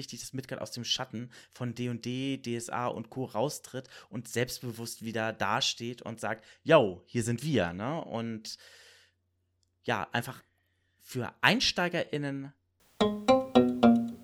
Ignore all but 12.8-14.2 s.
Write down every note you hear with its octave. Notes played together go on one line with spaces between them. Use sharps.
G#3
C4
B2
A#2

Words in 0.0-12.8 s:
wichtig, dass Midgard aus dem Schatten von D&D, DSA und Co. raustritt und selbstbewusst wieder dasteht und sagt, yo, hier sind wir, ne? Und ja, einfach für EinsteigerInnen